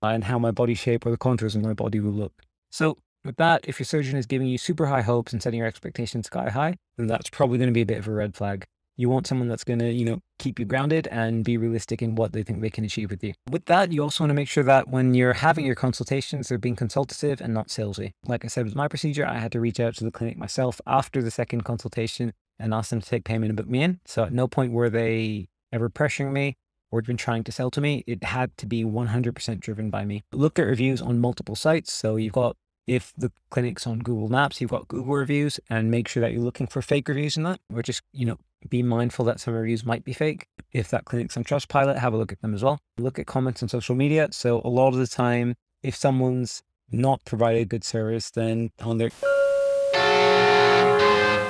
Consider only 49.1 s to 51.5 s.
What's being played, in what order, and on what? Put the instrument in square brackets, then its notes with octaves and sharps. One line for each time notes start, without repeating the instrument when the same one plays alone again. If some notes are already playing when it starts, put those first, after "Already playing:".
[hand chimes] C#5 F6
[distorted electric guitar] B1 A4 [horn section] F#3 F4 [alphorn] G#4
[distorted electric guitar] G#2 [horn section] F3 C5